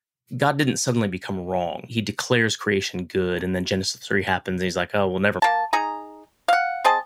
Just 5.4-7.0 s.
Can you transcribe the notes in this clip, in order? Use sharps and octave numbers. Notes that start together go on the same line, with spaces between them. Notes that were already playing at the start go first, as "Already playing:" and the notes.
A#3 A5
D#4 G#4 A#5
F5 F#5
C4 G#4 D#5 A5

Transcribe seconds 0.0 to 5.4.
God didn't suddenly become wrong. He declares creation good, and then Genesis 3 happens, and he's like, oh, well, never